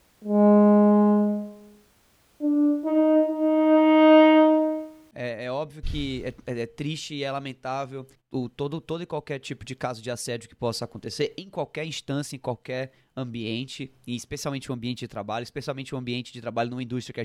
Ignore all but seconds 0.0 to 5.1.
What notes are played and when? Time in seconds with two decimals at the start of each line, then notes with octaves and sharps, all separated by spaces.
0.24 G#3
2.41 D4
2.85 D#4
3.28 D#4